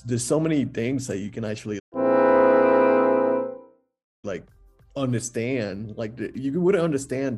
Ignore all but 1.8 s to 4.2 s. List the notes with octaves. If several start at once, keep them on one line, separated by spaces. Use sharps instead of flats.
A#1 C4 E4 G#4 A#4 B4